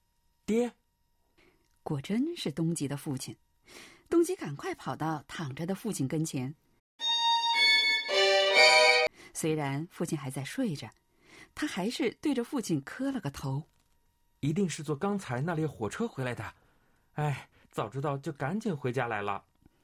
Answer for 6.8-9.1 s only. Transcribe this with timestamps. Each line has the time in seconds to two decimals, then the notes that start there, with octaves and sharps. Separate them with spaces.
7.04 A#5
7.55 A6 C#7
8.09 G4 D5
8.52 B4 D#5 G5 C#7 D7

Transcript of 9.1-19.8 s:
虽然父亲还在睡着，他还是对着父亲磕了个头。一定是坐刚才那列火车回来的。哎，早知道就赶紧回家来了。